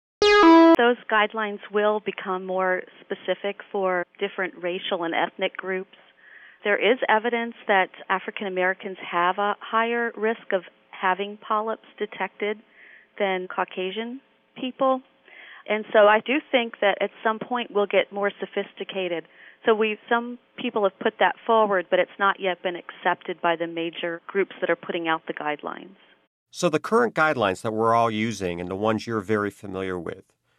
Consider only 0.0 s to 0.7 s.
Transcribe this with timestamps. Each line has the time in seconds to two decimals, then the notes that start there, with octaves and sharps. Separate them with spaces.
0.22 G#4
0.43 E4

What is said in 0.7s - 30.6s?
those guidelines will become more specific for different racial and ethnic groups. There is evidence that African Americans have a higher risk of having polyps detected than Caucasian people. And so I do think that at some point we'll get more sophisticated. So we some people have put that forward, but it's not yet been accepted by the major groups that are putting out the guidelines. So, the current guidelines that we're all using and the ones you're very familiar with,